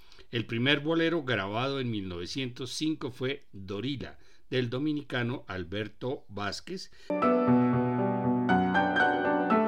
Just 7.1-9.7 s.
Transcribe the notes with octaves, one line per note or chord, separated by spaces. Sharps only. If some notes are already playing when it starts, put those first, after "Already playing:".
Already playing: F#3 D4 D5 D6
B3 E5 E6
B2
B2
G3
B2
F#2 F#5 F#6
D4 G5 G6
G6
D4 F#5 F#6
D4
A3 E5 E6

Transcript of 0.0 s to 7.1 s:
El primer bolero grabado en 1905 fue Dorila, del dominicano Alberto Vázquez,